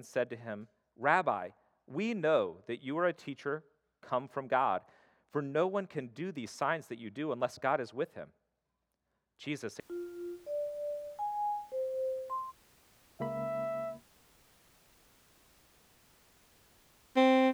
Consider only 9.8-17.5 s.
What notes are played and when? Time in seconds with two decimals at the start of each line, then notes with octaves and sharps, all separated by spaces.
9.90 F4
10.46 D5
11.19 G#5
11.72 C5
12.30 C6
13.20 C#2 A#3 E5 B5
17.16 C4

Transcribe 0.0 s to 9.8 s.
said to him, Rabbi, we know that you are a teacher come from God, for no one can do these signs that you do unless God is with him. Jesus